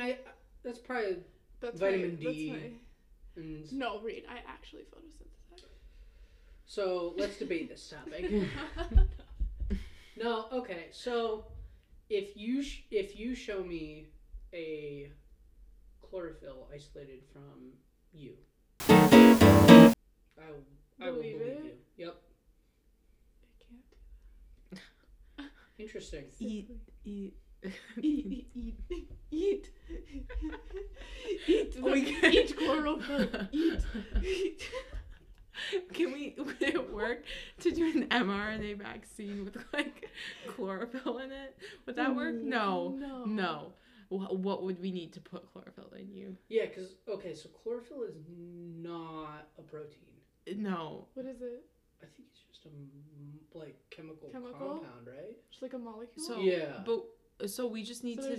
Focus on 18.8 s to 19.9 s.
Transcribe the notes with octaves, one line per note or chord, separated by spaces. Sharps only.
D#3 F#3 A3 D#4 A4
A#3 C#4 E4 G#4 B4
E2 G2 A3 E4
E3 F3 A#3 C#4 D#4 E4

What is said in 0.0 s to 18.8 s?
I that's probably That's Vitamin my, D. That's and no, Reed. I actually photosynthesize. So. Let's debate this topic. no, okay. So if you sh- if you show me a chlorophyll isolated from you,